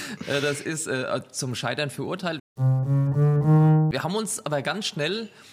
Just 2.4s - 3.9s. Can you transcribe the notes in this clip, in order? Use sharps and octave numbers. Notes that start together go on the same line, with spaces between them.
C3
C#3
D3
D#3